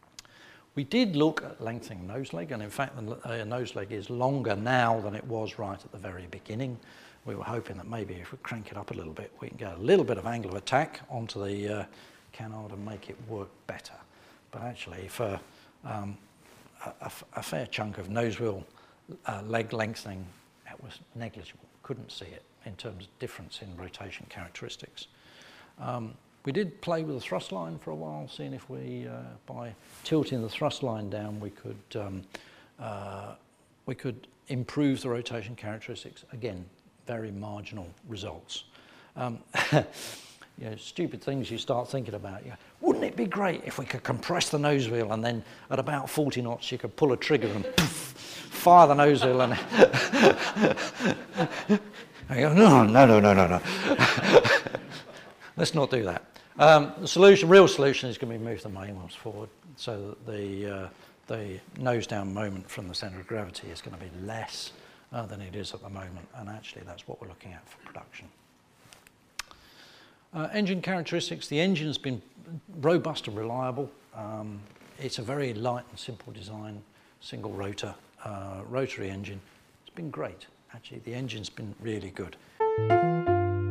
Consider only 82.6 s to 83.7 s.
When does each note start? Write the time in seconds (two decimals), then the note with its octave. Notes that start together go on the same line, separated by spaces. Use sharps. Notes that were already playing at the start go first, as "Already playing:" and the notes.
Already playing: A4 A5
82.78 A2
82.90 F4 F5
83.02 E3
83.26 G2 F4 F5